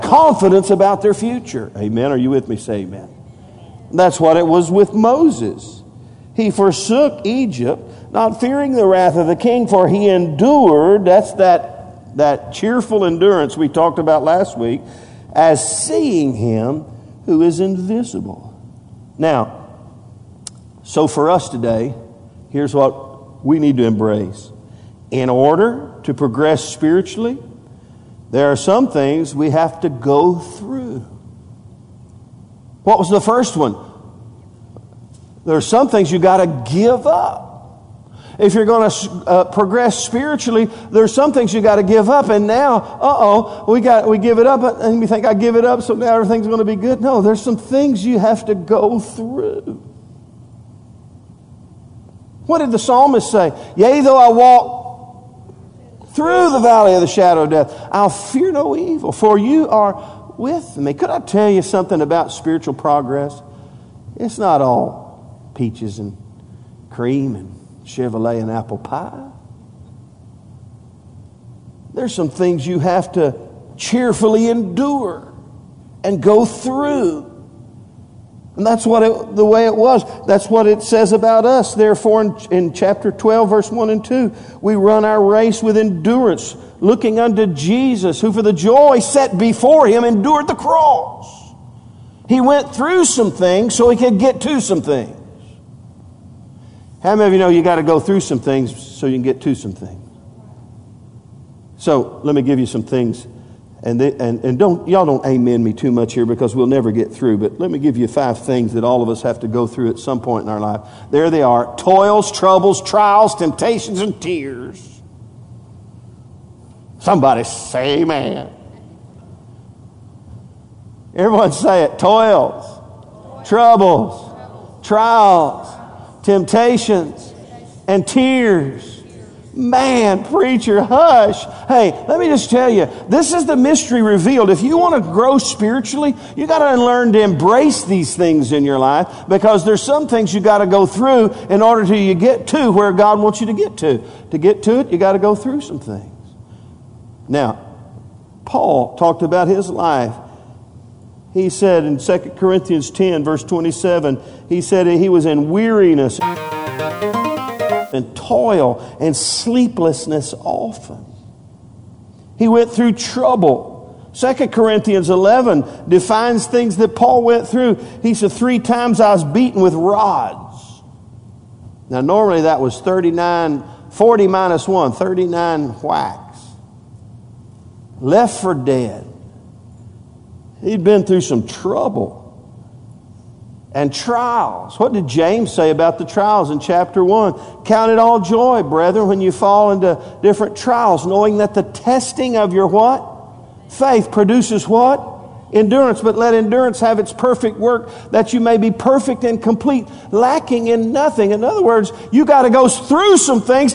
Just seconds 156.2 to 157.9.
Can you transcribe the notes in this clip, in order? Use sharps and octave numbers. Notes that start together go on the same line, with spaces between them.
F3 A#5
D#3
D#3
C3
D#3
F3
G#3
A#3 C6
D#4
C4
A#3
A#3 D#5
G#3 F5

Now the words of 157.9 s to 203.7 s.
and toil and sleeplessness often. He went through trouble. 2 Corinthians 11 defines things that Paul went through. He said, Three times I was beaten with rods. Now, normally that was 39, 40 minus 1, 39 whacks. Left for dead. He'd been through some trouble. And trials. What did James say about the trials in chapter 1? Count it all joy, brethren, when you fall into different trials, knowing that the testing of your what? Faith produces what? Endurance, but let endurance have its perfect work that you may be perfect and complete, lacking in nothing. In other words, you got to go through some things